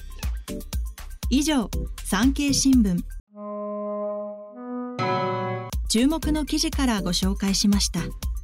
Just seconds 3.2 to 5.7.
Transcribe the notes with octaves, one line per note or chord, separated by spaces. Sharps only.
G#3
B3
A#2 F#3 G3 B5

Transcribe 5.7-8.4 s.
注目の記事からご紹介しました。